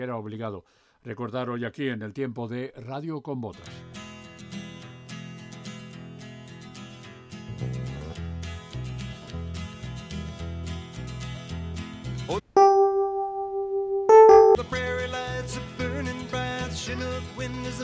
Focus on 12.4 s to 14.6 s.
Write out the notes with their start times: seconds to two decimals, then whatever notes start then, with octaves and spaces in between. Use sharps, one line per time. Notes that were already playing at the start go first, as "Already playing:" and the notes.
12.57 G4
14.09 A4
14.29 G4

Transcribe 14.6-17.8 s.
the prairie lights are burning bright. Chinook wind is